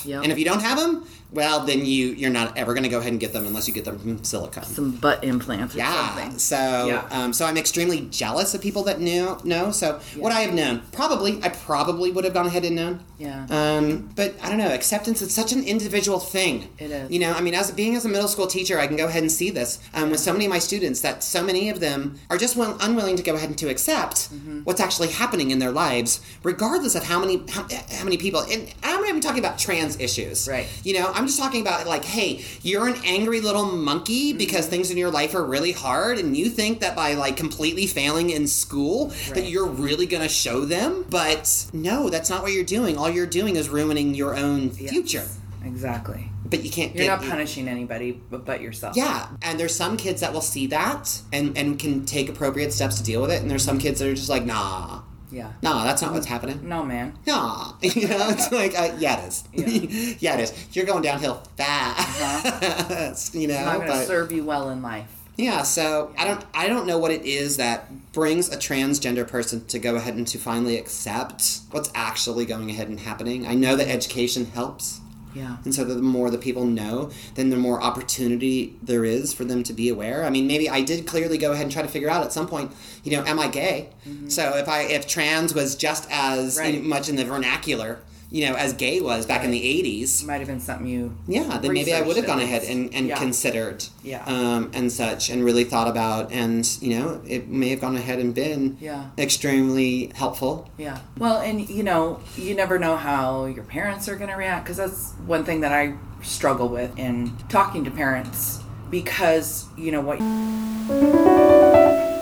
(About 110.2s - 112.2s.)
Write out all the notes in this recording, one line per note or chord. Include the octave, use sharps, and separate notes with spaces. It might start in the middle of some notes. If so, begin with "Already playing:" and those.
Already playing: A3
C#4
D4
E4
F#4
D5
D5
F#5
E5
E5